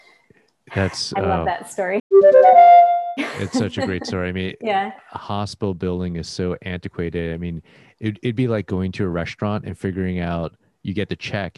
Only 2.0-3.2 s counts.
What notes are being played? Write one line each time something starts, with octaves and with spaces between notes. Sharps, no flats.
G4
D5
C5
F#5
F5